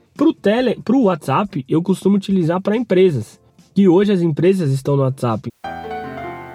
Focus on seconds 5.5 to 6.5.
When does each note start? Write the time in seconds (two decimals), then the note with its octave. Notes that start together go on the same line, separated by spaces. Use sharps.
5.64 E2 G5
5.84 A3
5.91 F#5
6.04 C3
6.17 F5
6.24 F3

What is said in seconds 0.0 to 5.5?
Para tele, WhatsApp, eu costumo utilizar para empresas. Que hoje as empresas estão no WhatsApp.